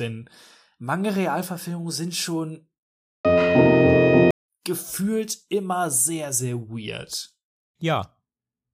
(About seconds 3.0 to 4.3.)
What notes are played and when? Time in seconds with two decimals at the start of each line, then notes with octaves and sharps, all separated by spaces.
3.25 F2 D#5
3.55 C3 F3 A#3 D#4
3.84 F2
4.13 C3 F3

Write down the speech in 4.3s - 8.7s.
gefühlt immer sehr, sehr weird. Ja.